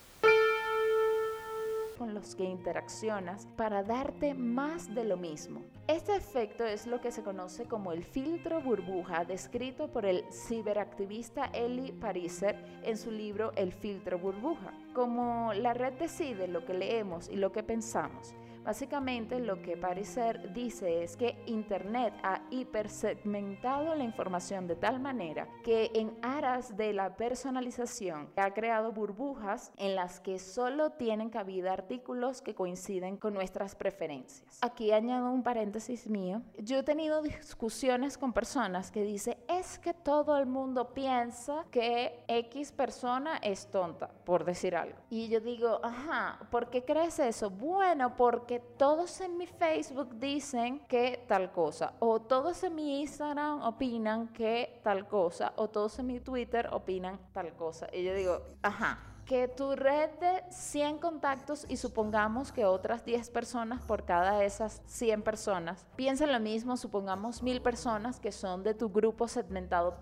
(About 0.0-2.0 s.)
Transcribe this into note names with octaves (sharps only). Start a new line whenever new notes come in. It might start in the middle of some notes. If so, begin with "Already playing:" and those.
A4 F6 D7